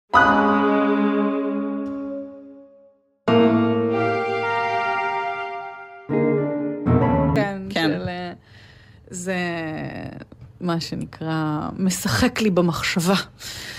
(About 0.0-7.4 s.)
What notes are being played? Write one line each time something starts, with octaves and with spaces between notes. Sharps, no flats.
G#3 C#4 B5 D#6 F#6
A2 A3 A#3
G4 F5
A#5
D3 A#3 D#4 G#4
D4
F2 B2 A3 B3 D#4 A#4
D#2 C#3 C#5 A5 B5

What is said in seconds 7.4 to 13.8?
כן, כן. של... אה, זה מה שנקרא, משחק לי במחשבה.